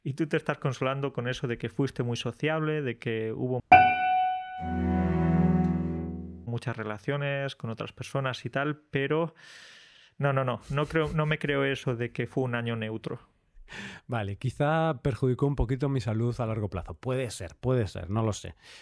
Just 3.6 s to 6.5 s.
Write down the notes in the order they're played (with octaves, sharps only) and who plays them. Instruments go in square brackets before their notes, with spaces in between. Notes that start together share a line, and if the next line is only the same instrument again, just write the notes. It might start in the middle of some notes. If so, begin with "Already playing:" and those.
[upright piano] F#5 D7 E7
[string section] E2 F#3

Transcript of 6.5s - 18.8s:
muchas relaciones con otras personas y tal, pero no, no, no, no creo, no me creo eso de que fue un año neutro. Vale, quizá perjudicó un poquito mi salud a largo plazo. Puede ser, puede ser, no lo sé.